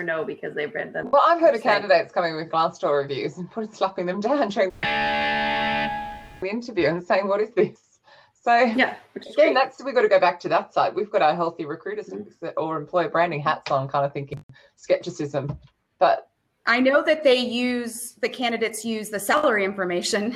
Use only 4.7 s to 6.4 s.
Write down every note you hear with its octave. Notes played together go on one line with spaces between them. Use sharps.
A3 D4 G#5